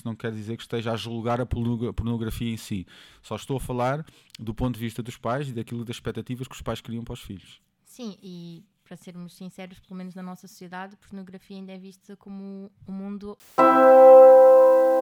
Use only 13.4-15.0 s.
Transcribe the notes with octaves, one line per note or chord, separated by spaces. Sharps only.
C4 E4 E5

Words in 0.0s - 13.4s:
não quer dizer que esteja a julgar a pornogra- pornografia em si. Só estou a falar do ponto de vista dos pais e daquilo das expectativas que os pais queriam para os filhos. Sim, e para sermos sinceros, pelo menos na nossa sociedade, a pornografia ainda é vista como um mundo